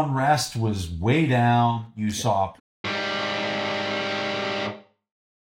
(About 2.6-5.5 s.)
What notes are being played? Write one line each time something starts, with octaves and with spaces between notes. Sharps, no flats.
G#2 G3